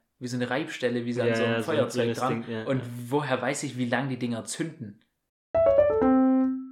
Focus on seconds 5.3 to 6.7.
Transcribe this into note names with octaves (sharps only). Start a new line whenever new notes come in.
E5
C#5
D5
A4
C4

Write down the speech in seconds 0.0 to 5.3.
wie so eine Reibstelle, wie so, an Ja, so ein ja, so ein Feuerzeug dran. Ding, ja, und woher weiß ich, wie lang die Dinger zünden?